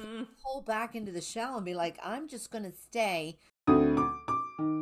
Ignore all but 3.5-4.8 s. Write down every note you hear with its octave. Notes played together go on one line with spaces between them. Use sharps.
D2 D3 A3 C4 D#6
D6
D6
D#3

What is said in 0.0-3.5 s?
going to pull back into the shell and be like, I'm just going to stay